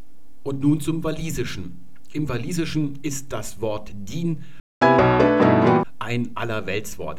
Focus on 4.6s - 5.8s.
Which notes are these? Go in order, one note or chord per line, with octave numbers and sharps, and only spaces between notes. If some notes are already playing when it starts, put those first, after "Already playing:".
C3 B3 E4 G#5 B5 G#6
B1 B2 C#5
A3 D4 A4 B4
G2 B2 A3 D#4 E4
A#2 E3 G3 B3 F#4 G4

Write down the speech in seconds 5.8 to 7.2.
ein Allerweltswort.